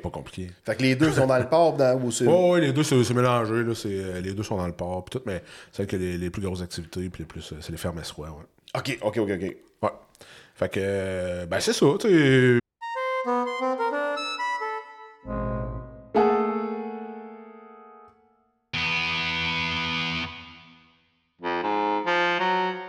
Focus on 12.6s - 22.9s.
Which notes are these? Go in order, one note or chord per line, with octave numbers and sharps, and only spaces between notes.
A#5
C5
B3
C6
C4
A#4
D4
E6
B5
A4
A1 G#2 B2 G#3 C4
A3 A#3 G#4 A4 F#5
E2 B3
F2
G#2
F3
F#3